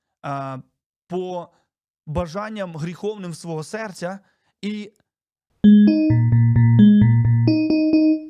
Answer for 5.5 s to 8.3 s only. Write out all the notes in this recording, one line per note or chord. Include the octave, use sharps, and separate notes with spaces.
G#3
D#4
A#2
A#2
A#2
G#3
A#2
A#2
D#4
D#4
D#4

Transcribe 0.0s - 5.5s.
а, по бажанням гріховним свого серця і